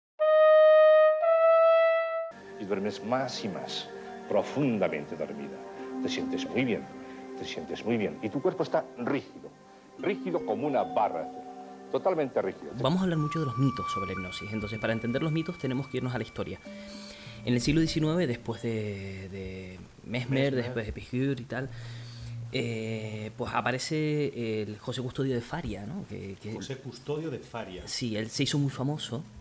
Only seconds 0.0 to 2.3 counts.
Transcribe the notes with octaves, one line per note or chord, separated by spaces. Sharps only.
D#5
E5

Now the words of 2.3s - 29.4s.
Y duermes más y más. Profundamente dormida. Te sientes muy bien. Te sientes muy bien. Y tu cuerpo está rígido. Rígido como una barra. Totalmente rígido. Vamos a hablar mucho de los mitos sobre la hipnosis. Entonces, para entender los mitos tenemos que irnos a la historia. En el siglo XIX, después de, de Mesmer, Mesmer. después de Pijur y tal, eh, pues aparece el José Custodio de Faria, ¿no? Que, que- José Custodio de Faria. Sí, él se hizo muy famoso